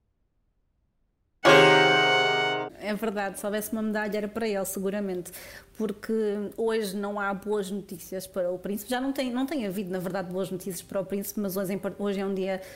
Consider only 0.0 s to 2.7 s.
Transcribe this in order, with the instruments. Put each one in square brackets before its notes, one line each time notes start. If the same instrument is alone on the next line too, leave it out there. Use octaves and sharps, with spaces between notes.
[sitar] C3 D#3 G#4 [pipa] F4 G4 C#5 [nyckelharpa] F#5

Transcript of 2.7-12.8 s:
É verdade, se houvesse uma medalha era para ele, seguramente, porque hoje não há boas notícias para o príncipe. Já não tem, não tem havido, na verdade, boas notícias para o príncipe, mas hoje, hoje é um dia